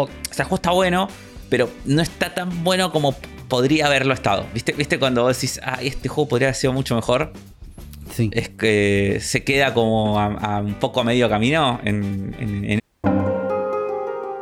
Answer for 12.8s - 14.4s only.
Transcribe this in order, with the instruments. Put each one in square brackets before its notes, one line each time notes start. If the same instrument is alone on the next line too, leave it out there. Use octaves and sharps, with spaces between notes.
[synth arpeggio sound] G2 G3 C4 [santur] C5
[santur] C5
A#4
G#4
G#4
G4
A#4
G4